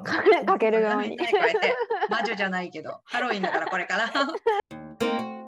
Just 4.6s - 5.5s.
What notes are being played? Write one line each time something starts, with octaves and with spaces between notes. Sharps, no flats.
D#2
A#3 C4 D#4
F#4